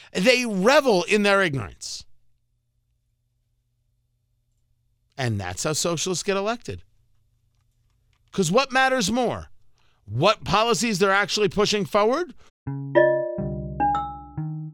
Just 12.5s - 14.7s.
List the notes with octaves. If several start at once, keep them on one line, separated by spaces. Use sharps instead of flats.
C#3
F4 D5 D#5
C2 D3 G3
D4
E6
D#3